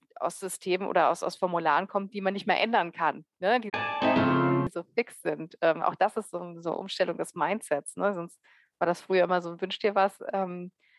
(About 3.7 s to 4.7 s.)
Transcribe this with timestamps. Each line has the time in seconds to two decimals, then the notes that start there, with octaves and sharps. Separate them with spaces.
3.74 D5 G#5 A5
4.02 C4 D#4 E5
4.16 C#3 F3 A3 C4 F4